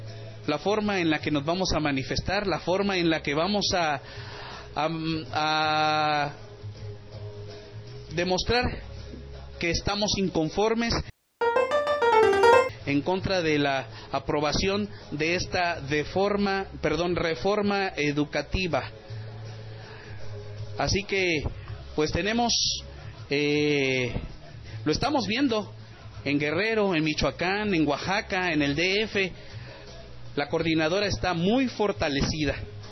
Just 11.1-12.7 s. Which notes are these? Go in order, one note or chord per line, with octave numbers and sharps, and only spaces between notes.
A#4
C5
D5
D5
A#4
A4
G4
G4
A#4
C5